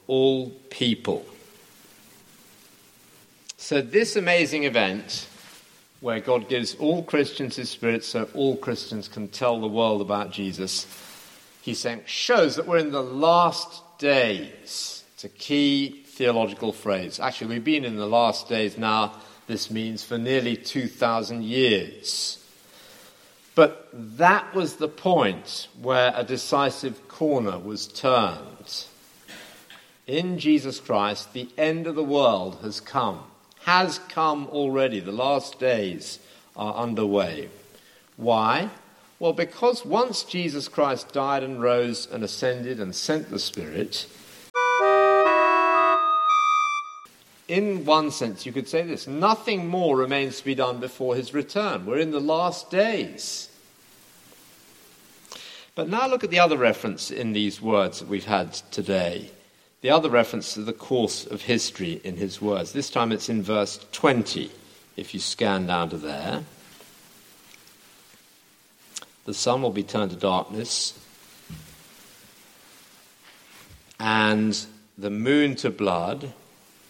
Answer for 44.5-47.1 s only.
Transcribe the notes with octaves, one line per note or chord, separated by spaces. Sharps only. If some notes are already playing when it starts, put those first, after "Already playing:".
B4 D6
G4 D#5
E4 F#4 E5
D#6
D6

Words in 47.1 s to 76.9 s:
in one sense, you could say this nothing more remains to be done before his return. We're in the last days. But now look at the other reference in these words that we've had today. The other reference to the course of history in his words. This time it's in verse 20, if you scan down to there. The sun will be turned to darkness, and the moon to blood